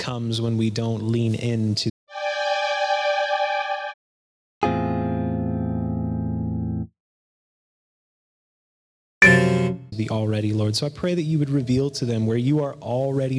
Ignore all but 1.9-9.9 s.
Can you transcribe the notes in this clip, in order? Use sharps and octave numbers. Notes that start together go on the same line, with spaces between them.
D5 G5 G#5
E2 A2 C4 F4 G#4
F#2 C3 F3 A6 D7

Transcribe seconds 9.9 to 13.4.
the already, Lord. So I pray that you would reveal to them where you are already